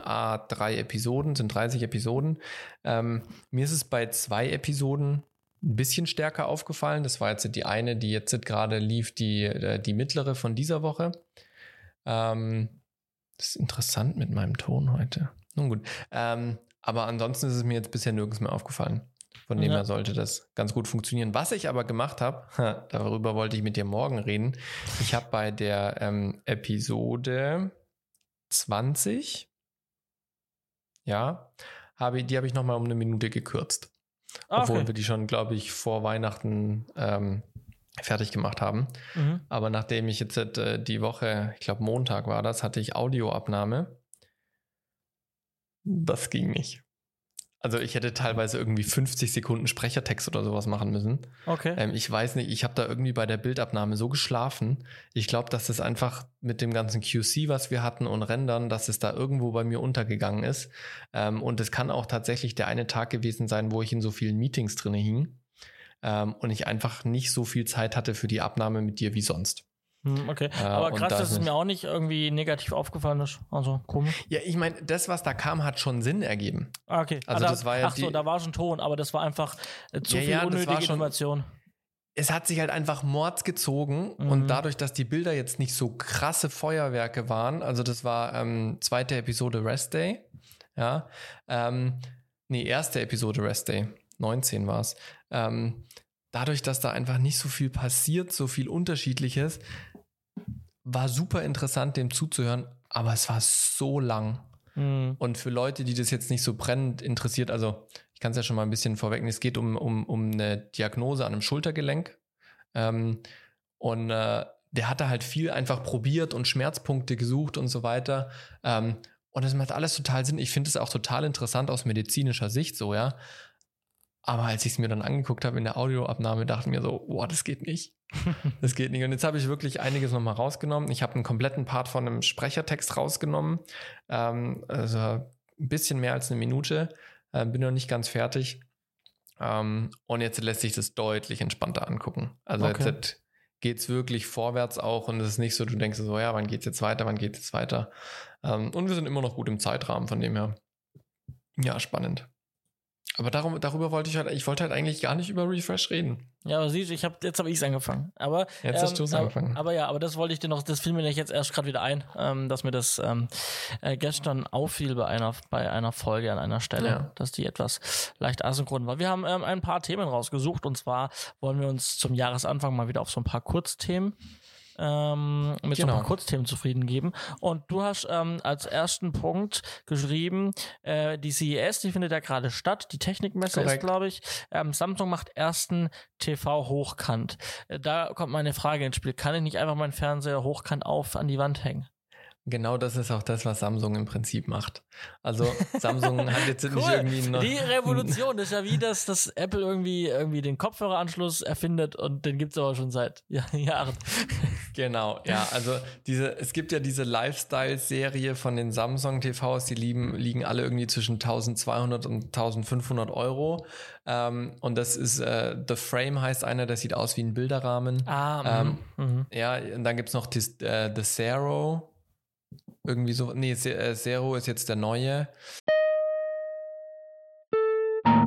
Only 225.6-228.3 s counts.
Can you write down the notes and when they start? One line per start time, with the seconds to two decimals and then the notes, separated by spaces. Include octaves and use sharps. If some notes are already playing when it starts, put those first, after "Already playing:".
225.68 D#5
227.53 A4
228.05 D#2 A2 A#3 A#5